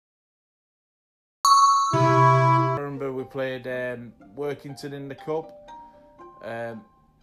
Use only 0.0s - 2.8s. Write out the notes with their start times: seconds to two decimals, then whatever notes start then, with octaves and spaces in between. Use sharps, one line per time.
1.45 C#6 E6
1.93 C3 E4